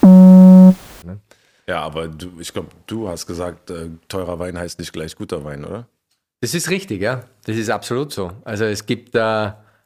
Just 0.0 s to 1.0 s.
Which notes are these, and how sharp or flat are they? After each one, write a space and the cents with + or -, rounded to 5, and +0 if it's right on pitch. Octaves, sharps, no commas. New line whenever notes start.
F#3 +5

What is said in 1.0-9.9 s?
Ne? Ja, aber du, ich glaube, du hast gesagt, äh, teurer Wein heißt nicht gleich guter Wein, oder? Das ist richtig, ja. Das ist absolut so. Also es gibt da